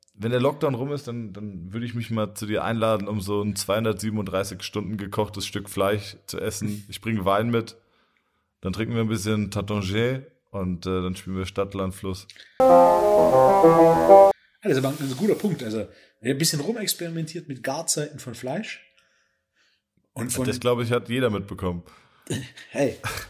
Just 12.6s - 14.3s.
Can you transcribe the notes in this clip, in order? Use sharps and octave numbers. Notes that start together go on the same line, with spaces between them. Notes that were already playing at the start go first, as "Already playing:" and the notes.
Already playing: C4
F3
G#3
G#3
E2
C3
G3
E3
E3
E2
G3